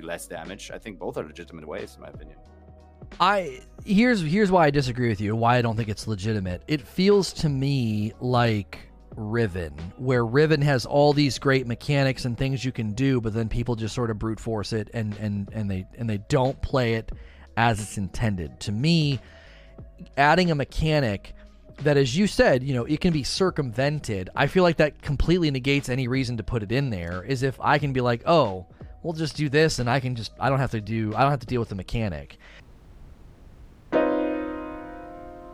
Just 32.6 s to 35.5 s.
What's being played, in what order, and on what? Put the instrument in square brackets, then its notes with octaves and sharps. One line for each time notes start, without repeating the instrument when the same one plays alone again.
[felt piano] C4 D#4 F4 [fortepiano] B4 C#5 D#5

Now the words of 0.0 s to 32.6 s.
less damage. I think both are legitimate ways, in my opinion. I here's here's why I disagree with you. Why I don't think it's legitimate. It feels to me like Riven, where Riven has all these great mechanics and things you can do, but then people just sort of brute force it and and and they and they don't play it as it's intended. To me, adding a mechanic that, as you said, you know, it can be circumvented. I feel like that completely negates any reason to put it in there. Is if I can be like, oh, we'll just do this, and I can just, I don't have to do, I don't have to deal with the mechanic.